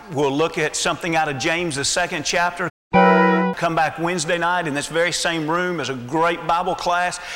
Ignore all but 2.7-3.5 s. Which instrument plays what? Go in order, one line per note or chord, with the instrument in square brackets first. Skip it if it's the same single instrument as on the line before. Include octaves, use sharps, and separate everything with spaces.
[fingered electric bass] F#3 [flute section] E4 A#4 [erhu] B4 [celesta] C#5 G5 D7